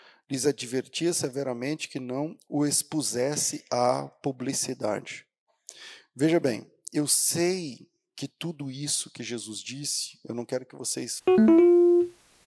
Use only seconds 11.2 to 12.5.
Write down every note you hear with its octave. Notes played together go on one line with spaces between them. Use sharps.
F#4
A3
E4
F4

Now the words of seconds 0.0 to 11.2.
lhes advertia severamente que não o expusesse à publicidade. Veja bem, eu sei que tudo isso que Jesus disse, eu não quero que vocês